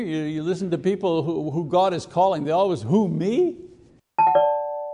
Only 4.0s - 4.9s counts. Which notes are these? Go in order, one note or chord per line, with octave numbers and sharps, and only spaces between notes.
A5
F#5
D5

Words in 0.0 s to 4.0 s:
You, you listen to people who, who God is calling, they always, who, me?